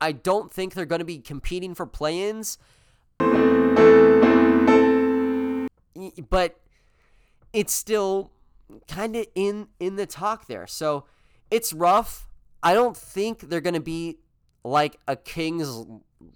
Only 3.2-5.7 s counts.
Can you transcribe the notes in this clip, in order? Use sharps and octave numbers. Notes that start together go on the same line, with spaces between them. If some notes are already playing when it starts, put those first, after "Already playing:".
Already playing: E2 E3 A3 C4 C5
E2 E3 A3 C4
E2 E3 A3 C4 A4
E2 E3 A3 C4
C4 A4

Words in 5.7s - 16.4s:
but it's still kind of in in the talk there. So it's rough. I don't think they're going to be like a Kings